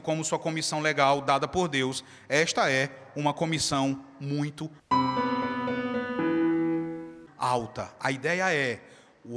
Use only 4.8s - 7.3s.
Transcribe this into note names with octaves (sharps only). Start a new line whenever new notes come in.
C3 B5
B3
B3
B3
B3
E3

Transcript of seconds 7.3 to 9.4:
alta. A ideia é: o